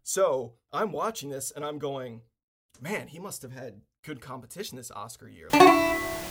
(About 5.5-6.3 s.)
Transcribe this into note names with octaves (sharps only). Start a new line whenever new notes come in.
D4
F#4
E4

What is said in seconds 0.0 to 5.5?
So I'm watching this and I'm going, man, he must have had good competition this Oscar year.